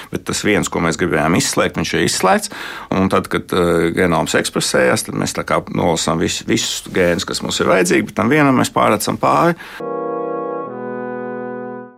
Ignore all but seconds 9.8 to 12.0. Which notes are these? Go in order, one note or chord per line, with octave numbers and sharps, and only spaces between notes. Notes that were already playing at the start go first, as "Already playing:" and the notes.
Already playing: E3 G3 A#3 C#4
B2 G#3 B3